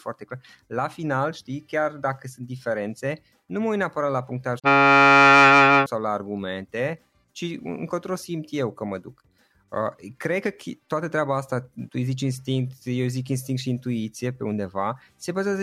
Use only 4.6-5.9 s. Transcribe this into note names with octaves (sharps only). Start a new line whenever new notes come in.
C#3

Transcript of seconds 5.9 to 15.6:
sau la argumente, ci încotro simt eu că mă duc. Uh, cred că toată treaba asta, tu zici instinct, eu zic instinct și intuiție pe undeva, se bazează